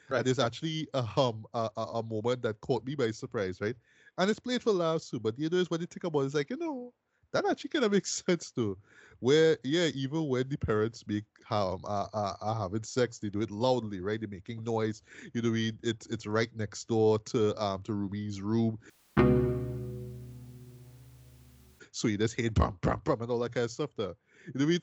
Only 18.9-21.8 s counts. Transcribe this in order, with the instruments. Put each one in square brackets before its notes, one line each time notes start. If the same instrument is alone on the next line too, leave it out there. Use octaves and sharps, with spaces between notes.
[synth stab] C#2 B2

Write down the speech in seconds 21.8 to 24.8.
so you just hear bam bam bam and all that kind of stuff there. You know what I mean?